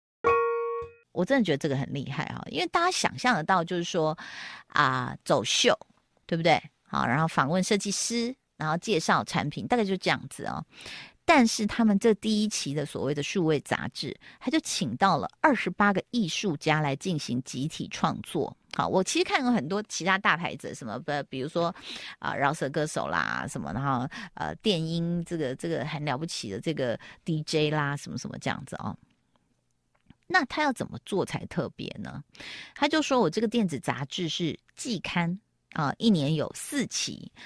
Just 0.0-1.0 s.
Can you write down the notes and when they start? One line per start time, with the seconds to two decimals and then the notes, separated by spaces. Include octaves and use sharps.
0.24 A#4 C#6 D#7